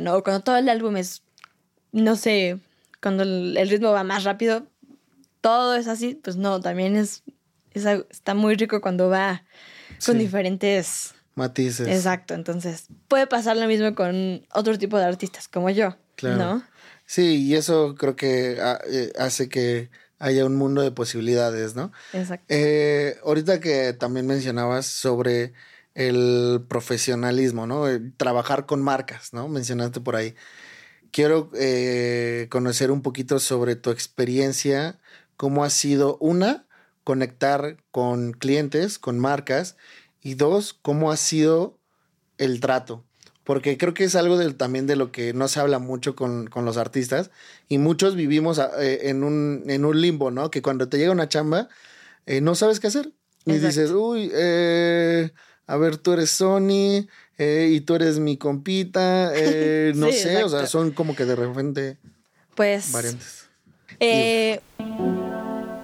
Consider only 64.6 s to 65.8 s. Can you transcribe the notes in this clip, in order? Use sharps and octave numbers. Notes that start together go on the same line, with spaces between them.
A3
F#3 C4 F#4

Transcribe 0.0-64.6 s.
¿no? Cuando todo el álbum es, no sé, cuando el ritmo va más rápido, todo es así, pues no, también es está muy rico cuando va con diferentes matices. Exacto, entonces puede pasar lo mismo con otro tipo de artistas como yo, ¿no? Sí, y eso creo que ah, eh, hace que haya un mundo de posibilidades, ¿no? Exacto. Eh, ahorita que también mencionabas sobre el profesionalismo, ¿no? trabajar con marcas, ¿no? Mencionaste por ahí. Quiero eh, conocer un poquito sobre tu experiencia, cómo ha sido una conectar con clientes, con marcas, y dos, cómo ha sido el trato. Porque creo que es algo del, también de lo que no se habla mucho con, los artistas y muchos vivimos eh, en, un, en, un, limbo, ¿no? Que cuando te llega una chamba, eh, no sabes qué hacer. Y dices, uy, eh, a ver, tú eres Sony y tú eres mi compita, no sé, o sea, son como que de repente pues, variantes. Eh,